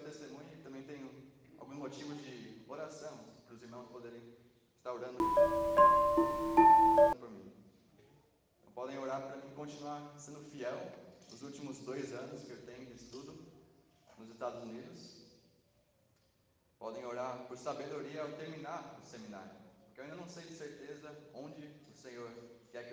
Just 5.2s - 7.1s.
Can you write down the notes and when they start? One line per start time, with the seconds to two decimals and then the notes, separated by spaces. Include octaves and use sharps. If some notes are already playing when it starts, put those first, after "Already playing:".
Already playing: E4 B5
5.37 D5
5.77 D5 C6
6.17 E4
6.57 E4 A5
6.98 D5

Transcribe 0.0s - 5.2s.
testemunho e também tenho alguns motivos de oração para os irmãos poderem está orando